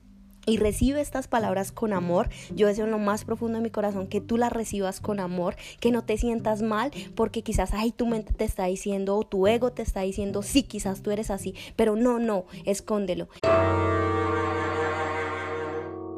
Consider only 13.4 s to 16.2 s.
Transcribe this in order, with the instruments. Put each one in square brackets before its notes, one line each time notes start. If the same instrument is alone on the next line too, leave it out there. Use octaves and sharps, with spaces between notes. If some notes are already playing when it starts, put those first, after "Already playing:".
[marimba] F#2 [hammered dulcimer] A2 F#3 A#3 [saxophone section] D#3 [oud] E5